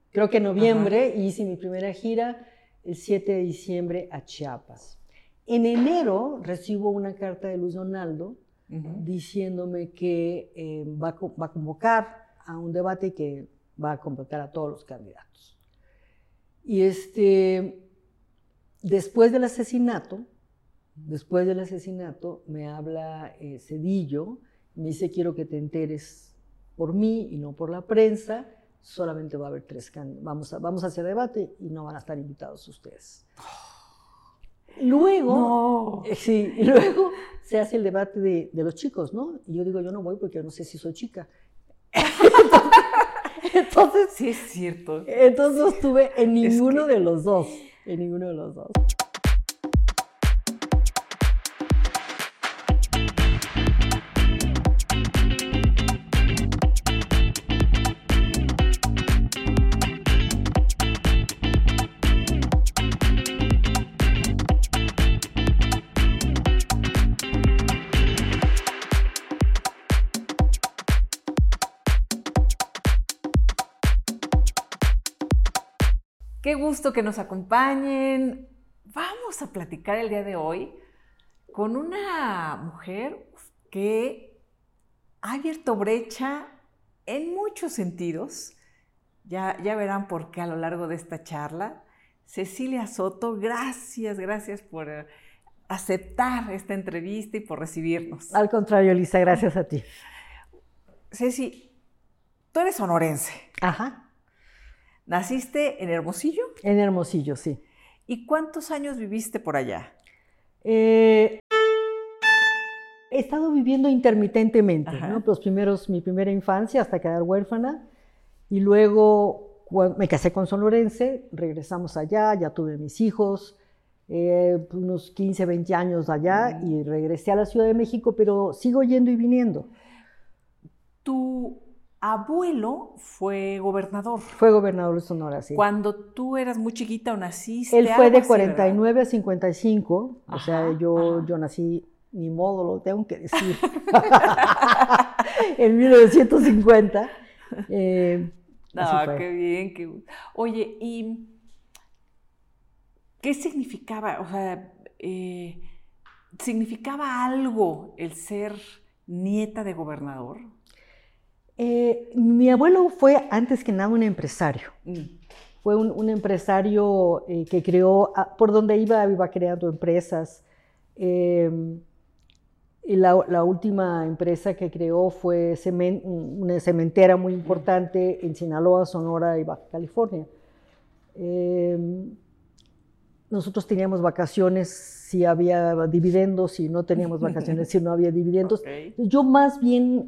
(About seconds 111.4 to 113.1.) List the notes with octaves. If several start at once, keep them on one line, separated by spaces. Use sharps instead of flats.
A4
A5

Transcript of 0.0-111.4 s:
Creo que en noviembre hice mi primera gira el 7 de diciembre a Chiapas. En enero recibo una carta de Luis Donaldo diciéndome que eh, va, a va a convocar a un debate y que va a convocar a todos los candidatos. Y este, después del asesinato, después del asesinato, me habla eh, Cedillo, me dice quiero que te enteres por mí y no por la prensa, solamente va a haber tres candidatos, vamos a, vamos a hacer debate y no van a estar invitados ustedes. Luego, No. eh, Sí, luego se hace el debate de, de los chicos, ¿no? Y yo digo, yo no voy porque no sé si soy chica. entonces, Sí, es cierto. entonces no estuve en Es ninguno que- de los dos, en ninguno de los dos. Gusto que nos acompañen. Vamos a platicar el día de hoy con una mujer que ha abierto brecha en muchos sentidos. Ya, ya verán por qué a lo largo de esta charla. Cecilia Soto, gracias, gracias por eh, aceptar esta entrevista y por recibirnos. Al contrario, Lisa, gracias a ti. Ceci, tú eres sonorense. Ajá, ¿Naciste en Hermosillo? en Hermosillo, sí. ¿Y cuántos años viviste por allá? Eh,